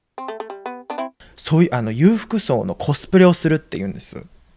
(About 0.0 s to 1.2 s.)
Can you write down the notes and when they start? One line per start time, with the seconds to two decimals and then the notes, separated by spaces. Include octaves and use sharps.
0.18 C4
0.28 A3
0.40 A3
0.50 G3
0.66 B3
0.90 B3 D4
0.98 C4 E4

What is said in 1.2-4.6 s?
そういうあの裕福層のコスプレをするっていうんです。